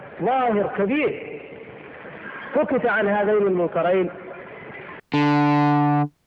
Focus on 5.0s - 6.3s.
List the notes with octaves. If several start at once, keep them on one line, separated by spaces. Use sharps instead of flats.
D3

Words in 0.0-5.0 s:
ظاهر كبير. سكت عن هذين المنكرين